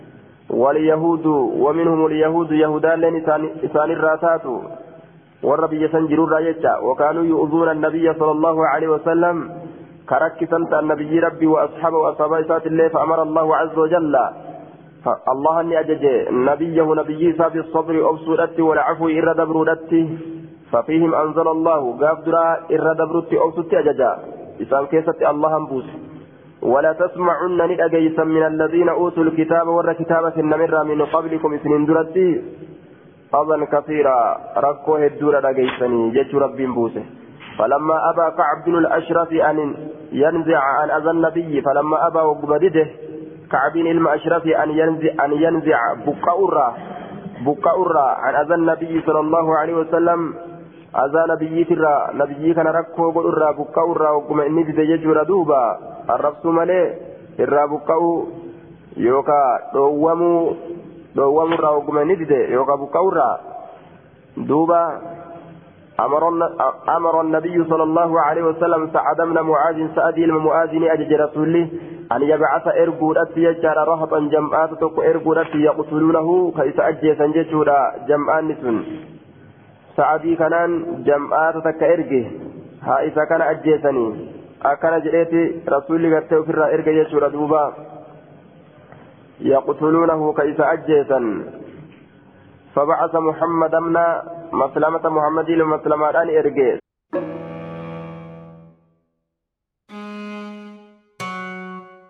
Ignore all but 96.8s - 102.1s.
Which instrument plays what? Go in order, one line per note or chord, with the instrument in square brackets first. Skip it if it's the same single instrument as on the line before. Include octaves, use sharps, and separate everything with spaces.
[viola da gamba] E2 G#2 [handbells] D#4 F4 C#5
[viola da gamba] G#3
[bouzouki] F#3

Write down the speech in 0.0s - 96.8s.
واليهود ومنهم اليهود يهودان لن إسان الراسات warra biyya san jirurraa jecha wakaanuu yu'uzuuna annabiyya sala allahu alaihi wasallam كركسا النبي ربي وأصحابه وأصحاب إسات الله فأمر الله عز وجل الله أني أجج نبيه نبي بالصبر أبسودت والعفو إر دبرودت ففيهم أنزل الله قاف درا إر دبرت أو ست أججا إسان كيست الله بوس ولا تسمعن ندأجيسا من الذين أوتوا الكتاب ور كتابة النمر من قبلكم سنين درتي أظن كثيرا. ركو هدورا دأجيسني جيش رب بوسه فلما أبى كعب بن الأشرف أن ينزع عن أذى النبي فلما أبى وقبدده كعب علم أشرف أن ينزع أن ينزع بكاورا بكاورا عن أذى النبي صلى الله عليه وسلم. أذى نبي ترى. نبي كان ركو قرا بكاورا وقم إني تججر دوبا الرفس ملي إرى بكاو يوكا. دوامو. دوامو را وقم إني يوكا بكاورا دوبا أمر النبي صلى الله عليه وسلم سعد بن معاذ سعد المؤاذن أجج رسوله أن يبعث إرقودات يجار رهطا جمعات تقو إرقودات يقتلونه كيس أجيسا جيشورا جمعان نسون سعدي كانان جمعات تك إرقه ها إذا كان أجيسني أكان جئتي رسولي قد توفر إرقه دوبا يقتلونه كيس أجيسا فبعث محمد بن مسلمة محمد لمسلمة أن إرجع.